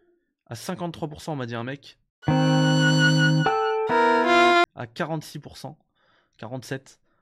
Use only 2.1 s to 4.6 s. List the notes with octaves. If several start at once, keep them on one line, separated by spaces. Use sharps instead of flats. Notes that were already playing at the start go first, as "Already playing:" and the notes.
D#3 C4 F#6
A4 G5 E6
B3 E4 A#4
F4